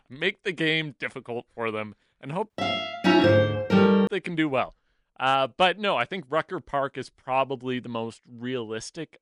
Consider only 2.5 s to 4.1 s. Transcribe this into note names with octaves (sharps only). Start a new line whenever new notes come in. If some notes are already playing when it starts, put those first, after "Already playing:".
E5 F5
C#4 D#4 F4 E5 A#5
D2 G#2 C5
D#3 G3 A4 A#4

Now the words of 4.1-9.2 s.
they can do well. Uh, but no, I think Rucker Park is probably the most realistic